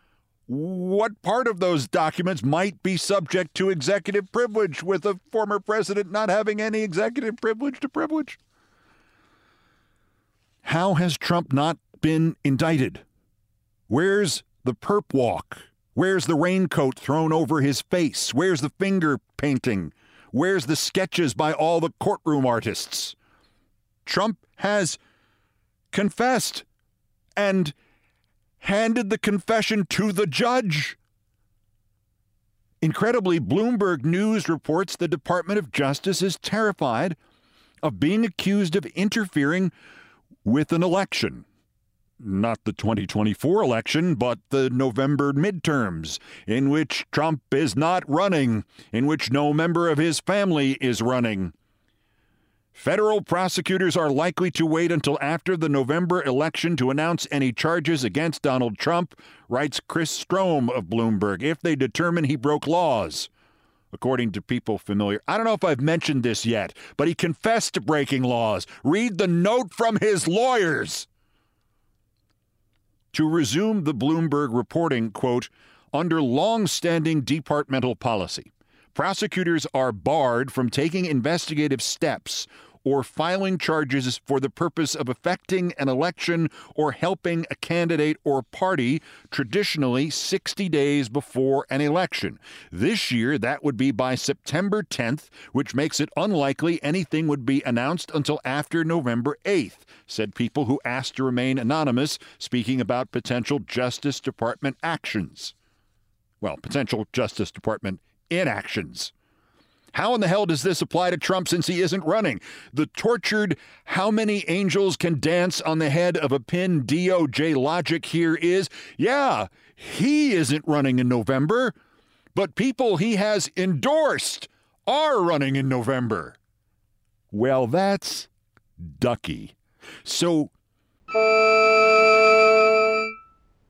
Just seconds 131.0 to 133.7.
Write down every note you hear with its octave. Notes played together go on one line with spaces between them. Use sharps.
A3 E6 D7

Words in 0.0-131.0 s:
What part of those documents might be subject to executive privilege with a former president not having any executive privilege to privilege? How has Trump not been indicted? Where's the perp walk? Where's the raincoat thrown over his face? Where's the finger painting? Where's the sketches by all the courtroom artists? Trump has confessed and handed the confession to the judge. Incredibly, Bloomberg News reports the Department of Justice is terrified of being accused of interfering with an election. Not the 2024 election, but the November midterms, in which Trump is not running, in which no member of his family is running. Federal prosecutors are likely to wait until after the November election to announce any charges against Donald Trump, writes Chris Strohm of Bloomberg, if they determine he broke laws. According to people familiar, I don't know if I've mentioned this yet, but he confessed to breaking laws. Read the note from his lawyers. To resume the Bloomberg reporting, quote, under long-standing departmental policy, prosecutors are barred from taking investigative steps or filing charges for the purpose of affecting an election or helping a candidate or party traditionally 60 days before an election. This year, that would be by September 10th, which makes it unlikely anything would be announced until after November 8th, said people who asked to remain anonymous, speaking about potential Justice Department actions. Well, potential Justice Department inactions. How in the hell does this apply to Trump since he isn't running? The tortured, how many angels can dance on the head of a pin DOJ logic here is yeah, he isn't running in November, but people he has endorsed are running in November. Well, that's ducky. So